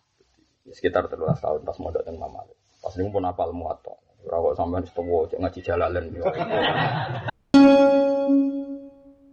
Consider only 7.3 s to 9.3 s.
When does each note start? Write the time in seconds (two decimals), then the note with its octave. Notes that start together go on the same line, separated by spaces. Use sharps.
7.54 C#4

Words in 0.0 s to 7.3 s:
ya sekitar 13 tahun pas mondok dengan Imam Malik. Pas ini pun apal muatok. Rawat sampean setuwo, ngaji jalalan.